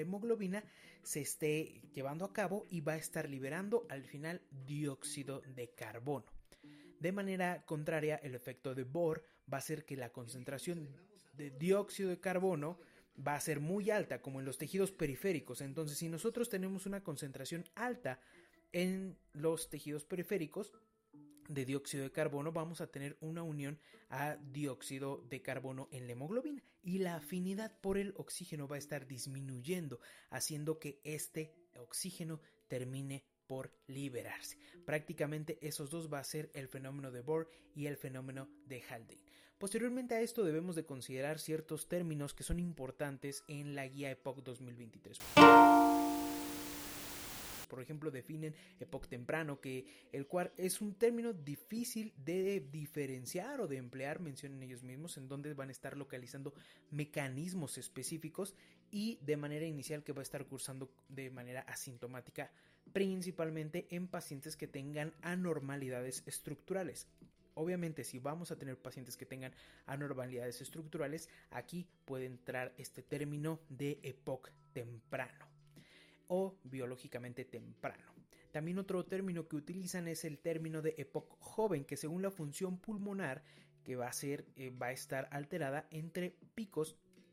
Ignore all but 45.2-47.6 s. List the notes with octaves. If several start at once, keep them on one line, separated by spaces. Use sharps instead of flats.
D4 F4 A#4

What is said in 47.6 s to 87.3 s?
Por ejemplo, definen EPOC temprano, que el cual es un término difícil de diferenciar o de emplear, mencionen ellos mismos, en donde van a estar localizando mecanismos específicos y de manera inicial que va a estar cursando de manera asintomática principalmente en pacientes que tengan anormalidades estructurales. Obviamente, si vamos a tener pacientes que tengan anormalidades estructurales, aquí puede entrar este término de EPOC temprano o biológicamente temprano. También otro término que utilizan es el término de EPOC joven, que según la función pulmonar que va a ser, eh, va a estar alterada entre picos